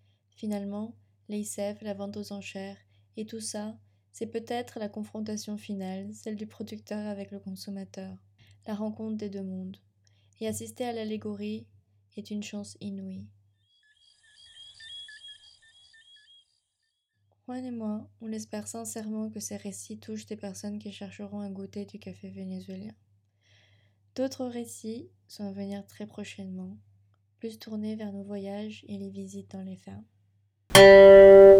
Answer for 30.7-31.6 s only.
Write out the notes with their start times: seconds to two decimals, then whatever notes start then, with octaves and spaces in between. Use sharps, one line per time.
30.75 G3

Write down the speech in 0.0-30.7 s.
Finalement, l'ICF, la vente aux enchères, et tout ça, c'est peut-être la confrontation finale, celle du producteur avec le consommateur, la rencontre des deux mondes. Et assister à l'allégorie est une chance inouïe. Juan et moi, on espère sincèrement que ces récits touchent des personnes qui chercheront à goûter du café vénézuélien. D'autres récits sont à venir très prochainement, plus tournés vers nos voyages et les visites dans les fermes.